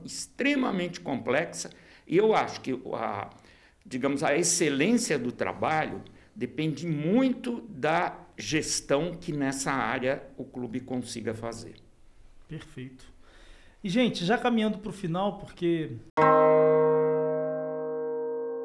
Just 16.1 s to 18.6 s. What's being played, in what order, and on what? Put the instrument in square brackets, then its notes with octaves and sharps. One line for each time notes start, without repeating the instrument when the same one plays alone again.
[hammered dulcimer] D#3 C4